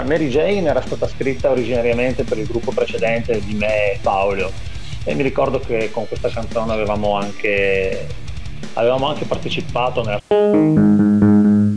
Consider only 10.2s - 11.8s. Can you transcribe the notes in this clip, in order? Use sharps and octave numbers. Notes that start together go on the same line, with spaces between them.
G#3
D#3
G#2
G#2
G#2
G#2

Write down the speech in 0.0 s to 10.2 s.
Mary Jane era stata scritta originariamente per il gruppo precedente di me e Paolo e mi ricordo che con questa canzone avevamo anche, avevamo anche partecipato nella